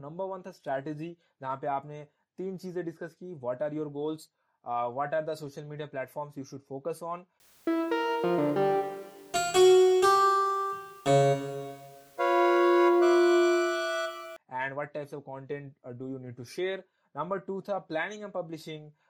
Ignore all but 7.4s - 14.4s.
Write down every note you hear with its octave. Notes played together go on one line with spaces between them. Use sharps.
E4
A#4
F3
D3
G3
F4
F#4
G4
C#3
F4 B4 C#5 F5
E5 D6 F#6